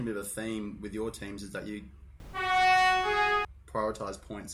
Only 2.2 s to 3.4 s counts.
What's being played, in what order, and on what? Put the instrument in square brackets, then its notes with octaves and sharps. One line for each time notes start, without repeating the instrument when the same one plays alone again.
[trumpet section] F#4
G#4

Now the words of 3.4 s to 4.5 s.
prioritize points